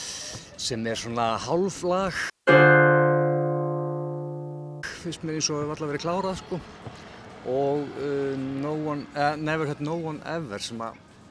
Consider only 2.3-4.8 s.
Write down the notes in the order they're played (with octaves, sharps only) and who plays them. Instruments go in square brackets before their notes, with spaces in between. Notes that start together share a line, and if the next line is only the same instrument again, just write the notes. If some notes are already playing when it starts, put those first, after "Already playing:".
[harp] D3 D4 F4 G#4 C5 F#6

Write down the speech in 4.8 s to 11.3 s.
finnst mér eins og hefur alltaf verið klárað sko. Og uh, no one, uh, Never Had No One Ever sem að